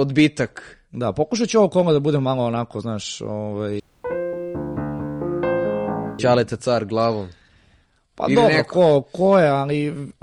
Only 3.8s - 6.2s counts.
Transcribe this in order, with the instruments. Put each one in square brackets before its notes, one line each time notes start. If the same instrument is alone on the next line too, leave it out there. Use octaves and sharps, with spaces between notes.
[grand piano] B4
F3 C5
F3
D2
D2
D2
F3
A1 C5
G#3
A1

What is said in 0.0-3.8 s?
odbitak, Da, pokušat ću ovo koma da bude malo onako, znaš, ovaj...